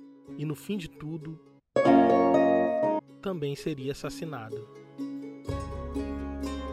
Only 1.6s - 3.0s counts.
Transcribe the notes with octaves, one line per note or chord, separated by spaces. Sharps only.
C#5
F#2 F3 A#3 C#4 F4 D#5
C#5
D#5
G#3 D#4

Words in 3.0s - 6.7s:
também seria assassinado.